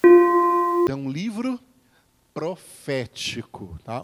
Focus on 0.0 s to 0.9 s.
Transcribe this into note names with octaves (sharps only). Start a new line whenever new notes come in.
F4